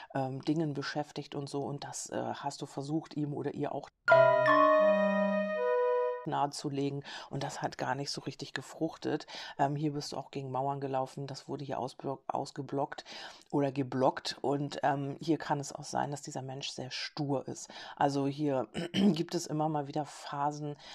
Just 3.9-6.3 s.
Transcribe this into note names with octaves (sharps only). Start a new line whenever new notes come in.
C3 D#5 E5 B5 F6
D4 C6 C#6 A6
G3
B4